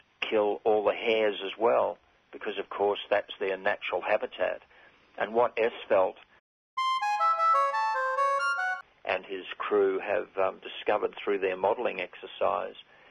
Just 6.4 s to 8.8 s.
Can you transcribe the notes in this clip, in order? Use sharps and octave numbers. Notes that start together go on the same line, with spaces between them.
C6
G#5
E5
E5
C#5
A5
C5
C#5
F6
F#5